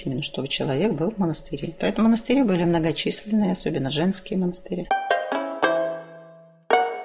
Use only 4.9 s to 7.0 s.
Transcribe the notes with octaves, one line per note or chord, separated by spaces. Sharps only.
G5
C5 D#5 F5
C#4 E4
E3 E4 C5
A#4 F#5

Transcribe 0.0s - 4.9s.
именно чтобы человек был в монастыре. Поэтому монастыри были многочисленные, особенно женские монастыри.